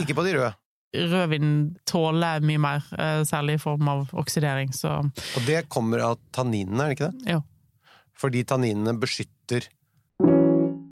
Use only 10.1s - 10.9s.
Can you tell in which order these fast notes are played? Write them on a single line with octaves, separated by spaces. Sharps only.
F#3 E3 C#4